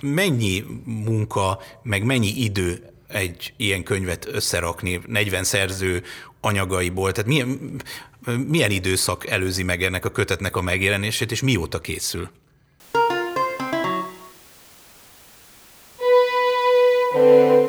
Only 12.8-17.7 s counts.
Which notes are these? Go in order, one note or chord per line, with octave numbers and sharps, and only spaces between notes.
A#4
F4
C5
C4
E4
F#3
B4
D3 C4 B4